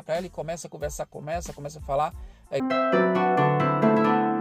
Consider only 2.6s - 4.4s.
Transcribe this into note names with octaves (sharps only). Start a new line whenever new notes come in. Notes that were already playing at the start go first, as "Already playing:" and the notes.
Already playing: C4
C5 E5
F#3 B4 D5
D4 F#4
D3 D4 F#4
C4 E4
A3 C4 E4
E4
B3 D4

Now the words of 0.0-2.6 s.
para ela e começa a conversar, começa, começa a falar, Aí